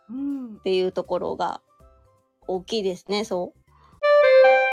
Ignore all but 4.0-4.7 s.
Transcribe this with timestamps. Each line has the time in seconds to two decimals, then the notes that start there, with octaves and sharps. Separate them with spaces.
4.03 D5
4.23 C5
4.44 G5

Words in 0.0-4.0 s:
っていうところが大きいですね、そう。